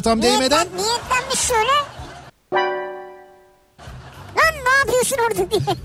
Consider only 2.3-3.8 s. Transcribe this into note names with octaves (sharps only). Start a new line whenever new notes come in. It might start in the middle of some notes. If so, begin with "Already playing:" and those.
F#4 D5 G5 B5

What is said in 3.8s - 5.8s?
Lan ne yapıyorsun orada diye.